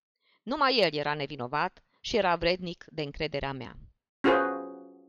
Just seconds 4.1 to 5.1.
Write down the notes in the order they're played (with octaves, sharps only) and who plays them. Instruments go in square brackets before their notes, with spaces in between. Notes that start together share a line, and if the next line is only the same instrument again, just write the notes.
[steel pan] C#4 F4 F#4 G#4 B4 C5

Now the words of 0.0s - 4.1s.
Numai el era nevinovat și era vrednic de încrederea mea.